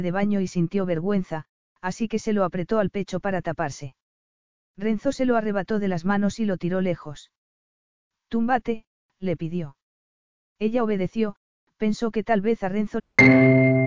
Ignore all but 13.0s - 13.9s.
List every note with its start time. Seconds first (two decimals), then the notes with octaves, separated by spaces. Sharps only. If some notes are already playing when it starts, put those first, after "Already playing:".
13.19 C3 C7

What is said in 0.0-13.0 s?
de baño y sintió vergüenza, así que se lo apretó al pecho para taparse. Renzo se lo arrebató de las manos y lo tiró lejos. Túmbate, le pidió. Ella obedeció, pensó que tal vez a Renzo